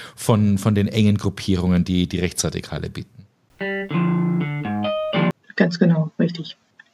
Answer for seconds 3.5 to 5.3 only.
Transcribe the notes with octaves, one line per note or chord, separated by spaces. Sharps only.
G3
D3 F3
D3
G#2
D#5
D#2 D3 F3 G3 G#3 D5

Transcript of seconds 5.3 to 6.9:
Ganz genau, richtig.